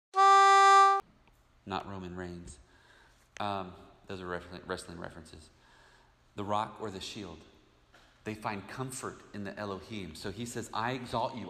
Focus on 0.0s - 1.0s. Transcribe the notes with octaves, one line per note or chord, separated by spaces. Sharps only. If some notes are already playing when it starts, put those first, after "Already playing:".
G4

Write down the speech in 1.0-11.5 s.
not Roman Reigns. Um, those are wrestling references. The rock or the shield. They find comfort in the Elohim. So he says, I exalt you.